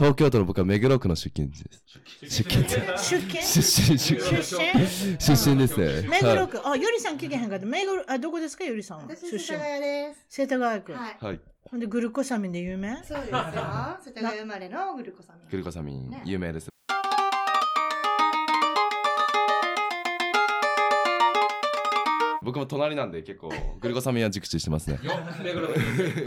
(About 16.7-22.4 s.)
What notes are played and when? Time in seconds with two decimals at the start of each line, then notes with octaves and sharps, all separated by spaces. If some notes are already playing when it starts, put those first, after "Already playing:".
16.89 G4 F5
17.04 G4
17.11 G#5
17.18 G4
17.32 G4 C6
17.47 D#5
17.54 D6
17.61 D#5
17.76 D#4 D6
17.90 D5
18.04 G#4
18.19 D#4 D#6
18.33 D#4
18.48 D#4
18.54 C6
18.62 D5 D6
18.76 G#4 C6
18.91 G#4
19.04 D5 D6
19.17 D5 D#6
19.28 D6
19.34 G#4
19.48 D5 D#5
19.62 F4
19.77 G#4
19.91 F4
20.05 F4
20.20 F4
20.34 G#4 F5
20.48 G#4
20.62 D5
20.77 G#4
20.91 D5
21.05 F4
21.20 D5 A#5
21.35 G#4
21.42 C6
21.49 G#4
21.63 D5 D6
21.73 D6
21.77 G#4
21.85 D#6
21.92 G#4 D6
22.06 D#4 D6
22.20 A#4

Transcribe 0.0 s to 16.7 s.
東京都の僕は目黒区の出勤地です。出勤地。出勤？出身、出出身？出身ですね。はい目黒区。あ、ゆりさん聞けへんかった。目黒、あ、どこですか？ゆりさん出身。世田谷です。世田谷区。はい。はい。ほんで、グルコサミンで有名？そうですよ。世田谷生まれのグルコサミン。グルコサミンね、有名です。